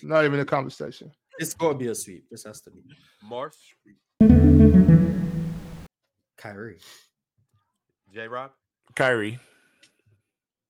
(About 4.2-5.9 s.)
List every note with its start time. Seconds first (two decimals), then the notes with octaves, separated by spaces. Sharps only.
4.21 A3
4.29 E2 D3 B3
4.44 D4
4.59 A3
4.74 F#3
4.88 E3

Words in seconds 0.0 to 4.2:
not even a conversation. It's gonna be a sweep. This has to be Mars.